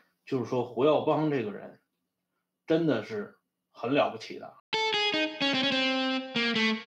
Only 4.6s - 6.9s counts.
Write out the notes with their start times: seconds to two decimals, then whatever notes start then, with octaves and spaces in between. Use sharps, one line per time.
4.74 A4
4.94 G#4
5.14 D#4
5.42 C#4
5.54 C4
5.63 C#4
5.72 C4
6.36 A#3
6.56 A3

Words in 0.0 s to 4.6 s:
就是说胡耀邦这个人，真的是很了不起的。